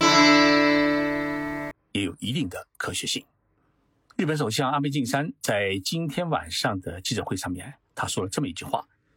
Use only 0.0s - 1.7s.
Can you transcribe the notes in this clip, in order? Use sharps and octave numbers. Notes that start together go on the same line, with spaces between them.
D3 E4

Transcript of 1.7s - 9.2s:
也有一定的科学性。日本首相安倍晋三在今天晚上的记者会上面，他说了这么一句话：